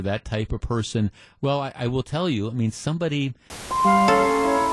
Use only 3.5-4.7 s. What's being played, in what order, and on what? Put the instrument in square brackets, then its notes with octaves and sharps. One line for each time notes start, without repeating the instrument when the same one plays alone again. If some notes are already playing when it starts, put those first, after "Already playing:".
[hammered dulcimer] C6
[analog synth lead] G3 [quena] F5
[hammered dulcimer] A#3 [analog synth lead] C#4 [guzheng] A4
[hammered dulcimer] E4 [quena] C#5